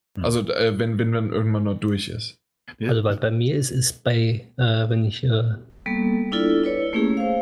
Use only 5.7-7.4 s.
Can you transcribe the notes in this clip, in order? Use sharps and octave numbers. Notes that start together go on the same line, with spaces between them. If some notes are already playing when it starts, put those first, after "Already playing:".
G3 A#3 B3 A4
D4 E4 F4 A4 D5
E4 B4 C#5
A3 A#3 C#4 E4 G4 G#4
C5 F5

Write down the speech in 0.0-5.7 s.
Also äh, wenn, wenn man irgendwann noch durch ist. Also bei, bei mir ist es bei, äh, wenn ich äh,